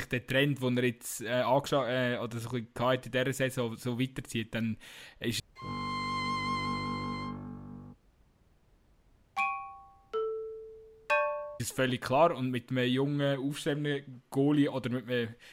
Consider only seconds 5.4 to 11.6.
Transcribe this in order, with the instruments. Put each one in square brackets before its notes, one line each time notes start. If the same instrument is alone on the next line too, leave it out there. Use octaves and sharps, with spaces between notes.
[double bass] G1 [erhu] C6
[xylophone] G5 C#6 D7 D#7
A4
D5 A5 C#6 G6 D#7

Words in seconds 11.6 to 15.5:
es völlig klar und mit einem jungen, aufstrebenden Goalie oder mit einem